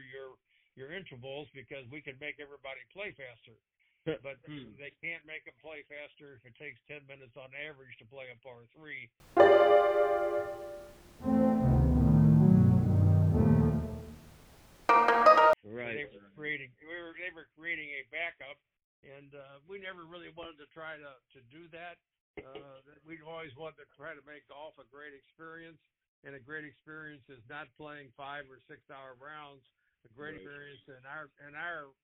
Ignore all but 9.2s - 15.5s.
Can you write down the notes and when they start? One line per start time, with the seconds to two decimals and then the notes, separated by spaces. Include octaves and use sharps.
9.37 F4 G4 G#4 D5
11.21 E2 A3 C4
11.62 F1 C#2 C3 D#3 B3
11.91 A2 D#3
12.39 B1 G2 F#3
12.79 G2 D#3
13.32 D#2 A#2 F3 A3 A#3
14.89 A#3
15.08 A#3
15.26 D#5
15.37 A#4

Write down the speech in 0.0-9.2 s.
your your intervals because we can make everybody play faster. But Hmm. they can't make them play faster if it takes 10 minutes on average to play a par three.